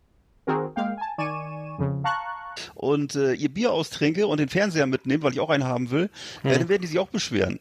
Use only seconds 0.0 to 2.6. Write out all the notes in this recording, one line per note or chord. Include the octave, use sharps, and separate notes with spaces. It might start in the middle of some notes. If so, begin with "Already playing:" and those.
D#3 C4 F#4 G#4 A#4
G#3 A#3 F5 G5
G#5 A5
D#3 D5 G#5 C#6 D#7 E7
F2 C#3
F5 A5 A#5 C#6 F#6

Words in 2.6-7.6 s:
und äh, ihr Bier austrinke und den Fernseher mitnehme, weil ich auch einen haben will, äh, dann werden die sich auch beschweren.